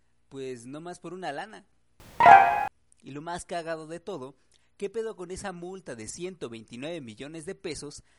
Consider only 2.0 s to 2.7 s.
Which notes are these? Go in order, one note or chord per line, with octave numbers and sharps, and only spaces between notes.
F5 G5 G#5 A#5 B5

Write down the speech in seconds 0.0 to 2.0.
pues no más por una lana?